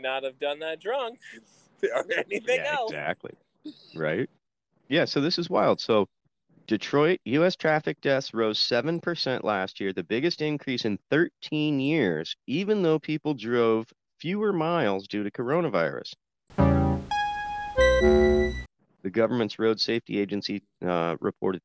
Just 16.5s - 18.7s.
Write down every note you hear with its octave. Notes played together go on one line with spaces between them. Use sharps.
E2 C#3 G3
G#5
B1 C5 B6
D2